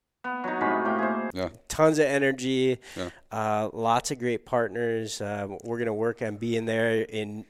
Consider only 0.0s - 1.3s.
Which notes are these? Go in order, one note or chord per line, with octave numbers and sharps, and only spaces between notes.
B3
F#3 D#4
A2 C3 G#3 B5
A2 A#3 G5
G#4 C5